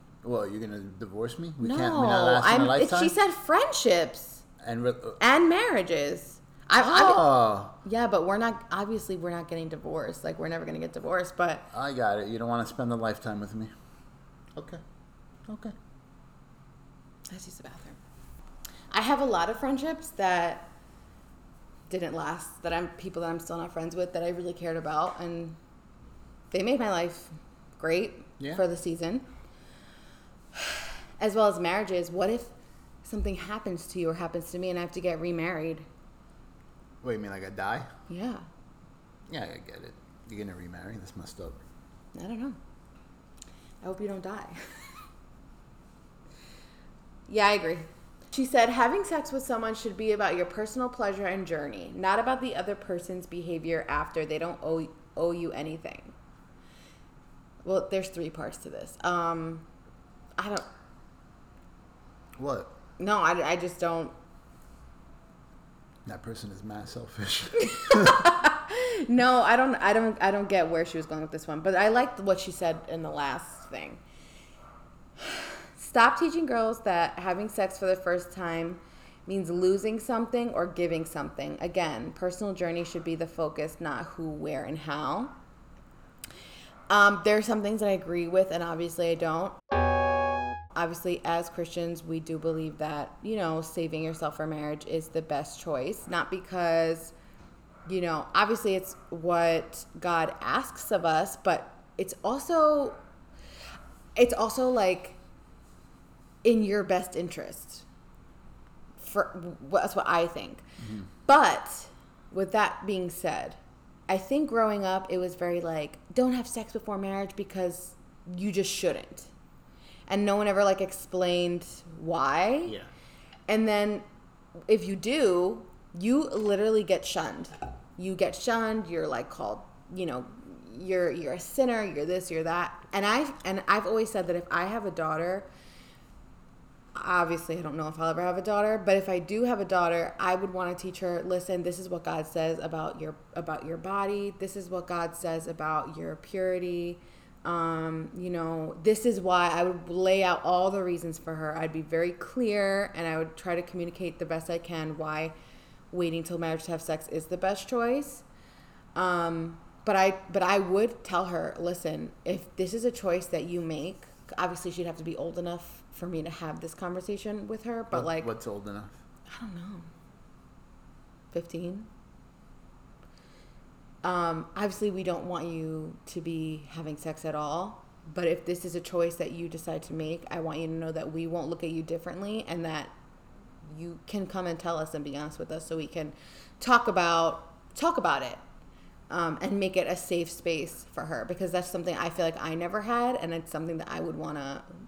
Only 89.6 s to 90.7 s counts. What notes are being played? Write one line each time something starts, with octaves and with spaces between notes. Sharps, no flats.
E2 B2 B3 G4 C#5 G#5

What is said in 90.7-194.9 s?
Obviously, as Christians, we do believe that, you know, saving yourself for marriage is the best choice. Not because, you know, obviously it's what God asks of us, but it's also, it's also like in your best interest. For that's what I think. But with that being said, I think growing up it was very like don't have sex before marriage because you just shouldn't. And no one ever like explained why. yeah. And then if you do, you literally get shunned. You get shunned, you're like called, you know, you're you're a sinner, you're this, you're that. And I and I've always said that if I have a daughter, obviously I don't know if I'll ever have a daughter, but if I do have a daughter, I would want to teach her, listen, this is what God says about your about your body. This is what God says about your purity. Um, you know, this is why I would lay out all the reasons for her. I'd be very clear and I would try to communicate the best I can why waiting till marriage to have sex is the best choice. Um, but I but I would tell her, listen, if this is a choice that you make, obviously she'd have to be old enough for me to have this conversation with her. But What- like, what's old enough? I don't know. 15. Um, obviously, we don't want you to be having sex at all. But if this is a choice that you decide to make, I want you to know that we won't look at you differently and that you can come and tell us and be honest with us so we can talk about talk about it um, and make it a safe space for her because that's something I feel like I never had and it's something that I would want to